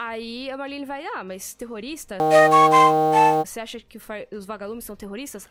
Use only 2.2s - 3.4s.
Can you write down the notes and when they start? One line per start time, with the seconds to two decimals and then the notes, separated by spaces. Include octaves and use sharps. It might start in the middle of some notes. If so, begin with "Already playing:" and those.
Already playing: D#3
2.32 D#5
2.52 C#6
2.72 C6
3.13 A5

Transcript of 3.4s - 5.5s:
Você acha que os vagalumes são terroristas?